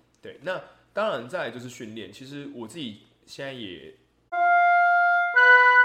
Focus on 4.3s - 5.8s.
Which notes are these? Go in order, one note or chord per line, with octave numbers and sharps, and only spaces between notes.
F5
B4 F#6